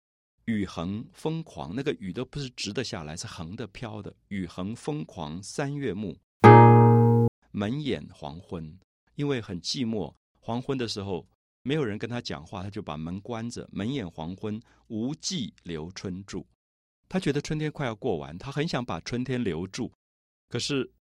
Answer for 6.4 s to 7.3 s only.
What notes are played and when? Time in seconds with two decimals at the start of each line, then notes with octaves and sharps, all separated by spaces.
6.44 A#2 D#4 G#4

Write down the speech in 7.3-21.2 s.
门掩黄昏，因为很寂寞，黄昏的时候没有人跟他讲话，他就把门关着。门掩黄昏，无计留春住。他觉得春天快要过完，他很想把春天留住，可是。